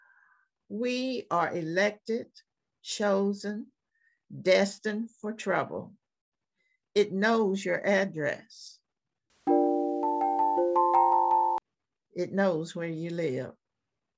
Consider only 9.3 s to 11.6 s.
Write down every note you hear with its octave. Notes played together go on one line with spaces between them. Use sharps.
D4 F4 A#4 D5 G5
A5
G5
A5
F4 C5
A5 C6
G5 A#5
A5
A5